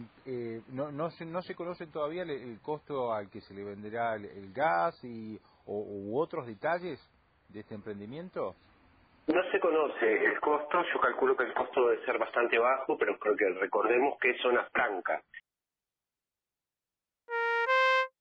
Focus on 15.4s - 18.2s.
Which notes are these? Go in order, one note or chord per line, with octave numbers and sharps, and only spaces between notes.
A#4
C5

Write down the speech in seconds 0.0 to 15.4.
eh, no, no, se, no se conoce todavía el, costo al que se le venderá el, gas y, o, u otros detalles de este emprendimiento. No se conoce el costo, yo calculo que el costo debe ser bastante bajo, pero creo que recordemos que es zona franca.